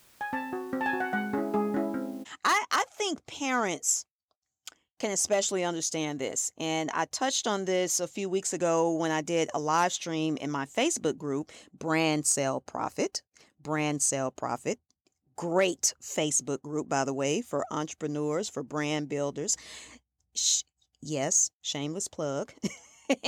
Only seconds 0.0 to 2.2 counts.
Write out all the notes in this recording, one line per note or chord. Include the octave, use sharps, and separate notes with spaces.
G#5
C4 A5
F#4
C4
A5
G#5
F#4
F#5
G#3 F#5
C#4 E4 G#4
G#3 G#4
C#4 E4
C4